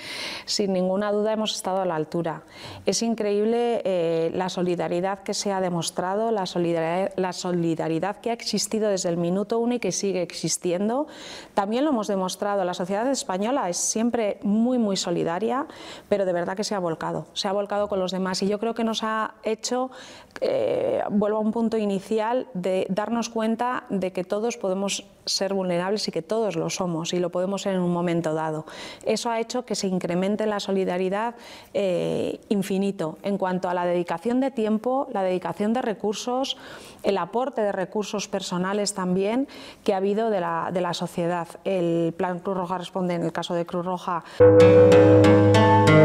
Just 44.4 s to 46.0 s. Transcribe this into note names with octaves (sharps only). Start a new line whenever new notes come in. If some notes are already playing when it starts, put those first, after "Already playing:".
Already playing: G#2 B4
F#3
G#2
G#2
A3
D#3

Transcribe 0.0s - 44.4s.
sin ninguna duda hemos estado a la altura. Es increíble eh, la solidaridad que se ha demostrado, la solidaridad, la solidaridad, que ha existido desde el minuto uno y que sigue existiendo. También lo hemos demostrado, la sociedad española es siempre muy, muy solidaria, pero de verdad que se ha volcado, se ha volcado con los demás y yo creo que nos ha hecho, eh, vuelvo a un punto inicial, de darnos cuenta de que todos podemos ser vulnerables y que todos lo somos y lo podemos ser en un momento dado. Eso ha hecho que se incremente la solidaridad eh, infinito en cuanto a la dedicación de tiempo, la dedicación de recursos, el aporte de recursos personales también que ha habido de la, de la sociedad. El Plan Cruz Roja Responde, en el caso de Cruz Roja,